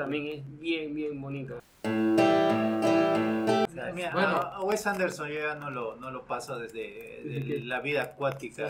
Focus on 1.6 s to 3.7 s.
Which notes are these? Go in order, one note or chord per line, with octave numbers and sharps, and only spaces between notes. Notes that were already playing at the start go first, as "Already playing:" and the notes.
A2
E3 G3 E4 G4
A2
E3 G3 E4 G4
A2
A3 G4